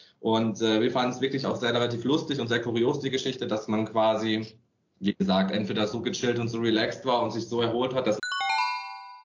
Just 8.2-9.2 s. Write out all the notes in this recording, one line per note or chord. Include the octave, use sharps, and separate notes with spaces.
F#6
C#6
G5
A5
B5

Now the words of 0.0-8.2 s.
Und äh, wir fanden es wirklich auch sehr relativ lustig und sehr kurios, die Geschichte, dass man quasi wie gesagt, entweder so gechillt und so relaxed war und sich so erholt hat, dass